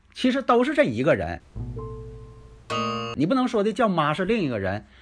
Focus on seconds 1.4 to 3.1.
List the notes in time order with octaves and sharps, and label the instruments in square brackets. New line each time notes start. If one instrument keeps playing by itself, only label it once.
[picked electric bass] A1 B2
[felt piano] A4 C6
[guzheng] A#2 [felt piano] A3 D#5 [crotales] C#6 D#6 F7